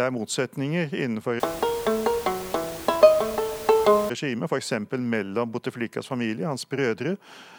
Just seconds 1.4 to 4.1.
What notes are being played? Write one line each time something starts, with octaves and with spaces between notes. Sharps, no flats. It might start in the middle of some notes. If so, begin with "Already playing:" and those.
E3
A#4
A3
A#4
F#3
E3
E4
D#5
A3
A4
A4
G#3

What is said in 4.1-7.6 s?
regimet, f.eks. mellom Bouteflikas familie, hans brødre,